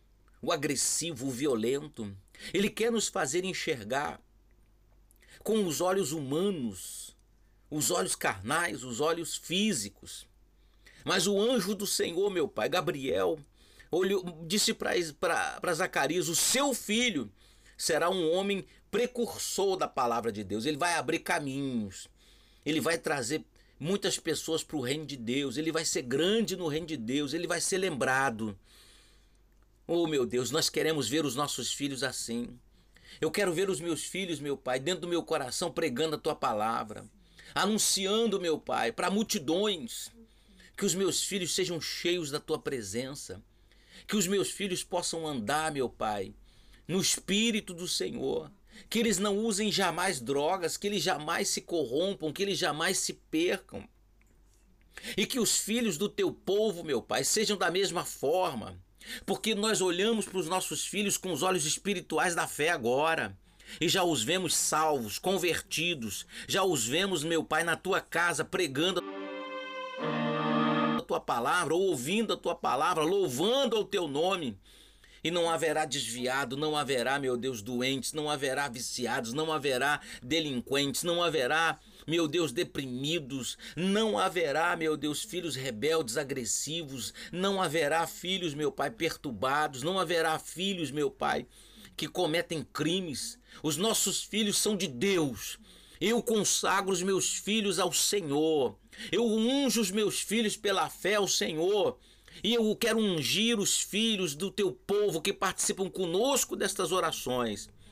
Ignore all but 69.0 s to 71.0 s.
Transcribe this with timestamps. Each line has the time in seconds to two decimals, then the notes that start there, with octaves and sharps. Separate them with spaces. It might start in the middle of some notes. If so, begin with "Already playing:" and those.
Already playing: G3 D4
69.16 C5
69.98 D#3 A#3 D4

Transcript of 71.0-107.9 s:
a tua palavra, ou ouvindo a tua palavra, louvando o teu nome. E não haverá desviado, não haverá, meu Deus, doentes, não haverá viciados, não haverá delinquentes, não haverá meu Deus, deprimidos, não haverá, meu Deus, filhos rebeldes, agressivos, não haverá filhos, meu Pai, perturbados, não haverá filhos, meu Pai, que cometem crimes. Os nossos filhos são de Deus. Eu consagro os meus filhos ao Senhor. Eu unjo os meus filhos pela fé ao Senhor. E eu quero ungir os filhos do teu povo que participam conosco destas orações.